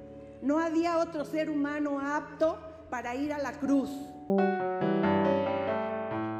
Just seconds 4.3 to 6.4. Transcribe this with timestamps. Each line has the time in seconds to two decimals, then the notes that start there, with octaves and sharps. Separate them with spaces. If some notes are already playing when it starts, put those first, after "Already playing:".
Already playing: G3
4.38 F#4
4.60 F#3
4.81 E3 G3
5.03 G2
5.25 C#4
5.46 G3
5.67 A3
5.89 A3
6.11 A2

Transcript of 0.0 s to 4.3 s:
No había otro ser humano apto para ir a la cruz.